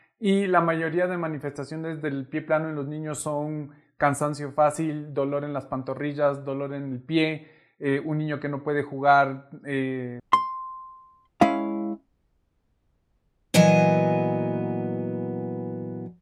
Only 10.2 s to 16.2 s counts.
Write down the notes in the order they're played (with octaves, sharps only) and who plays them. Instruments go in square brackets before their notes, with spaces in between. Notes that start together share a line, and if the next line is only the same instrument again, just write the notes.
[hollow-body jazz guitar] C6
G#3 C#4 E4 F5
[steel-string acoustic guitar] A#2 E3 F#3 B3 D#5 G#5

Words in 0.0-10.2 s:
y la mayoría de manifestaciones del pie plano en los niños son cansancio fácil, dolor en las pantorrillas, dolor en el pie, eh, un niño que no puede jugar